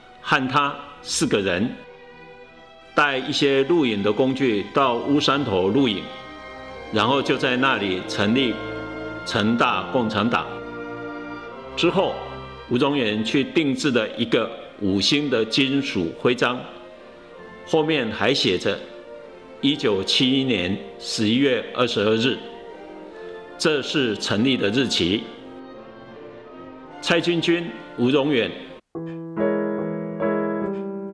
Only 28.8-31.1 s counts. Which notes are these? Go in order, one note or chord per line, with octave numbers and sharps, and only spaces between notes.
E3
G#3 E4 A#4 C#5
E3
G#3 E4 A#4 C#5
G3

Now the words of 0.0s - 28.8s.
和他四个人，带一些录影的工具到乌山头录影，然后就在那里成立成大共产党。之后，吴宗元去定制的一个五星的金属徽章，后面还写着“一九七一年十一月二十二日”，这是成立的日期。蔡军军、吴宗远、